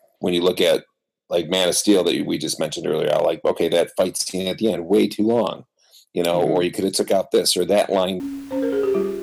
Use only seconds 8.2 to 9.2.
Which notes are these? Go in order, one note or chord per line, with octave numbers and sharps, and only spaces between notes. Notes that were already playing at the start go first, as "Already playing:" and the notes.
Already playing: C#4
C#4 C5
A#4
G#4
G4
G3 F4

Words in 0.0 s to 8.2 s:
when you look at like Man of Steel that we just mentioned earlier. I like okay that fight scene at the end way too long, you know, or mm-hmm. you could have took out this or that line